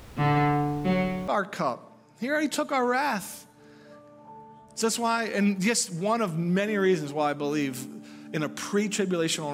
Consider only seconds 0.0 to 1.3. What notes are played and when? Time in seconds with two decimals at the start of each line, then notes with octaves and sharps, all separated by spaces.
0.17 D3
0.85 F#3